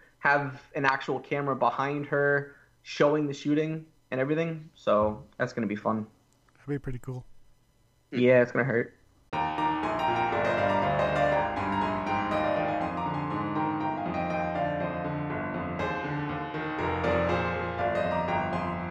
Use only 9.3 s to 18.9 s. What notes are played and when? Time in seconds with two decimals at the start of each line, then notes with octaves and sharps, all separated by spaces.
9.33 D#2 G5 A#5
9.58 D#3 A#5 D6
9.83 A#1 G#5 C6
9.99 G5 A#5
10.08 A#2
10.16 G5 A#5
10.32 G1 A#4 D5
10.45 C5 D#5
10.57 G2 D5 F5
10.69 A#5 D6
10.82 D2 D5 F5
10.99 C5 D#5
11.06 D3
11.15 D5 F5
11.32 G#1 G5 A#5
11.56 G2 G#5 C6
11.72 A#5
11.81 A#1 G#5 C6
12.06 G#2 G5 A#5
12.31 D#2 D#5 G5
12.44 D5 F5
12.56 D#3 D#5 G5
12.68 F5 G#5
12.81 F2 G#5 C6
12.97 A#5 D6
13.06 D3
13.14 G#5 C6
13.30 G#2 G#5 C6
13.55 D#3 G5 A#5
13.80 G1 G5 A#5
13.97 F5 G#5
14.06 F2
14.14 D#5 G5
14.30 D#2 D#5 G5
14.55 D3 D5 F5
14.80 F2 C5 D#5
15.04 D3
15.30 G1
15.54 F2
15.79 D#2 G#4 C5
16.04 D3
16.29 D#2
16.54 D#3
16.79 F1 A#4
17.04 F2 A#4 D5
17.29 A#2 G#4 C5
17.53 F3 G#4
17.78 G1 D5 F5
17.95 C5 D#5
18.03 F2
18.11 A#5 D6
18.28 G1 G5 A#5
18.53 F2 G#5 C6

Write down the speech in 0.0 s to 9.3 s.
have an actual camera behind her showing the shooting and everything. So that's gonna be fun. That'd be pretty cool. Yeah, it's gonna hurt.